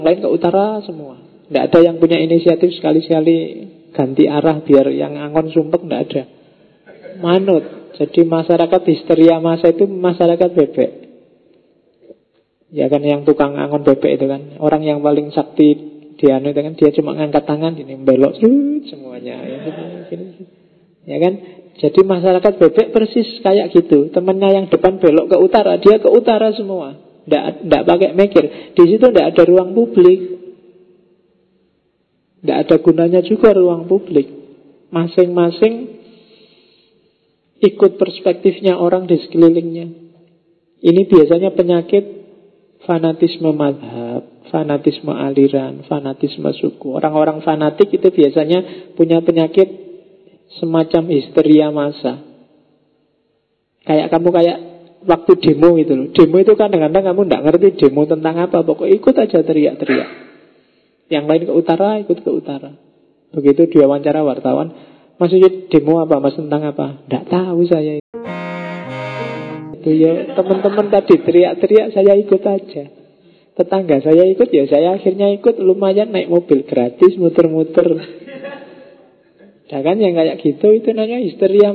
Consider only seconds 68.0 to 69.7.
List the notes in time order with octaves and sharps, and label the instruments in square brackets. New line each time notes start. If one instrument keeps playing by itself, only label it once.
[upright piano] A#3
[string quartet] F3 G#3 D#4 [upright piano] C4
[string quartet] C3 G#3 D#4 [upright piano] C4
[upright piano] A#3
D#3
D#3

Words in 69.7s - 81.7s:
itu ya. Teman-teman tadi teriak-teriak, saya ikut aja. Tetangga saya ikut ya, saya akhirnya ikut lumayan naik mobil gratis, muter-muter. Ya kan yang kayak gitu itu nanya histeria